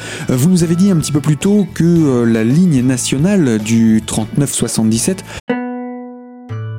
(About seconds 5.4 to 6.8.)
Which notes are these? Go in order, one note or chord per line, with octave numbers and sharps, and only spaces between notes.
B3
A2 D5 F#6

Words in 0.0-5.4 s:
Vous nous avez dit un petit peu plus tôt que euh, la ligne nationale du 3977